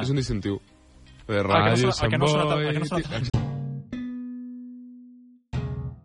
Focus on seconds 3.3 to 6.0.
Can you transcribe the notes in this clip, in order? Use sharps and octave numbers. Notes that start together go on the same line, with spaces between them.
G2 C#3 A#3
B3
B1 E2 C#3 G#3